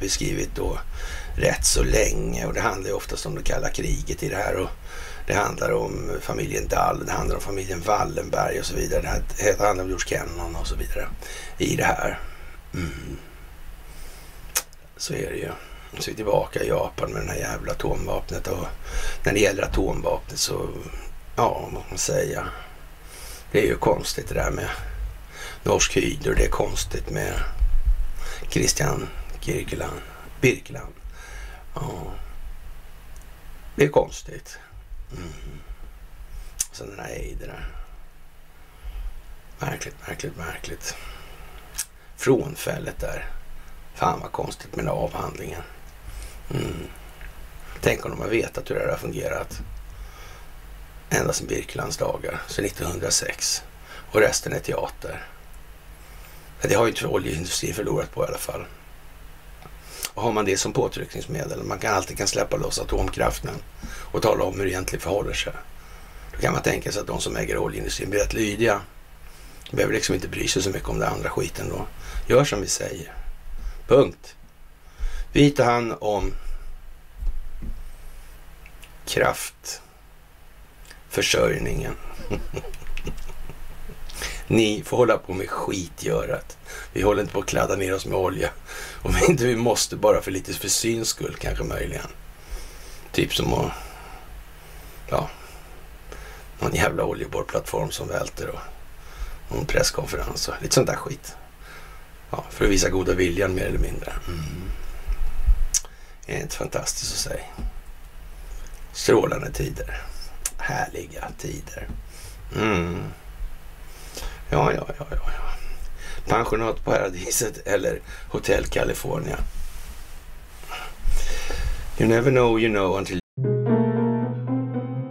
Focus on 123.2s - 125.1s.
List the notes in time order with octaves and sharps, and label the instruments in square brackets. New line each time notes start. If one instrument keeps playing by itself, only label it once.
[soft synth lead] C3
[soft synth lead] B2 [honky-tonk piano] G#3
[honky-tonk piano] A#3
A3
A#3
B3
C4
B3
[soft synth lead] C3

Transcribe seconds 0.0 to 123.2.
beskrivit då rätt så länge och det handlar ju oftast om det kalla kriget i det här. Och det handlar om familjen Dall, det handlar om familjen Wallenberg och så vidare. Det handlar om George Kennan och så vidare i det här. Mm. Så är det ju. Så är vi tillbaka i Japan med det här jävla atomvapnet och när det gäller atomvapnet så, ja, vad man säga. Det är ju konstigt det där med Norsk Hydro. Det är konstigt med Christian Kirkeland, Birkeland. Ja. Det är konstigt. Mm. Sen den här Eider. Märkligt, märkligt, märkligt. Frånfället där. Fan vad konstigt med den avhandlingen. Mm. Tänk om de har vetat hur det här har fungerat. Ända sedan Birkelands dagar, sedan 1906. Och resten är teater. Det har ju inte oljeindustrin förlorat på i alla fall. Har man det som påtryckningsmedel, man kan alltid kan släppa loss atomkraften och tala om hur det egentligen förhåller sig. Då kan man tänka sig att de som äger oljeindustrin blir rätt lydiga. De behöver liksom inte bry sig så mycket om den andra skiten då. Gör som vi säger. Punkt. Vi tar hand om kraftförsörjningen. Ni får hålla på med skitgörat. Vi håller inte på att kladda ner oss med olja. Om inte vi måste bara för lite för syns skull kanske möjligen. Typ som att, ja, någon jävla oljeborrplattform som välter och någon presskonferens och lite sånt där skit. Ja, för att visa goda viljan mer eller mindre. Mm. Det är inte fantastiskt att säga. Strålande tider. Härliga tider. Mm. Ja, ja, ja, ja. ja. Pensionat Paradiset eller Hotell California. You never know you know until